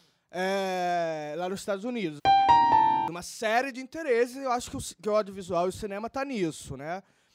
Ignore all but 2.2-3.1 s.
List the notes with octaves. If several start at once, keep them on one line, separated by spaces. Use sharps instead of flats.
G5
A#5
A5